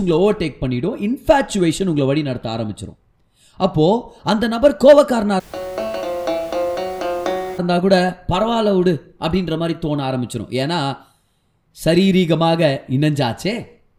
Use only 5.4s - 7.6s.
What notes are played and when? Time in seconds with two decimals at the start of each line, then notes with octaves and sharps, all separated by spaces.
5.54 F#3
5.78 A3
5.94 F#3
6.03 F3
6.27 E3
6.52 F3
6.77 F#3
7.01 F3
7.26 F#3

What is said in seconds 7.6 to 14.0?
இருந்தால் கூட பரவாயில்ல விடு அப்படின்ற மாதிரி தோண ஆரம்பிச்சிடும் ஏன்னா சரீரீகமாக இணைஞ்சாச்சே?